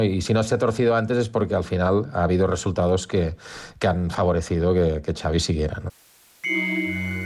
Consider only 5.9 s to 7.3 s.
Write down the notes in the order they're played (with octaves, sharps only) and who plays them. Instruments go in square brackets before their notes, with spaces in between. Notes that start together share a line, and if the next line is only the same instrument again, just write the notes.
[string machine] F#3 D#4 E4 [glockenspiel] C7 C#7 F#7
[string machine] F#2 F#6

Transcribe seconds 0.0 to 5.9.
Y si no se ha torcido antes es porque al final ha habido resultados que, que han favorecido que, que Xavi siguiera, ¿no?